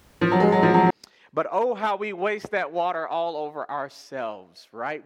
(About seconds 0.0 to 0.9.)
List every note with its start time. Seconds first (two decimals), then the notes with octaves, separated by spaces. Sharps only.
0.21 F3
0.31 F#3
0.40 G#3
0.52 F#3
0.63 F3
0.74 F#3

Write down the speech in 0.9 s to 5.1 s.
But oh, how we waste that water all over ourselves, right?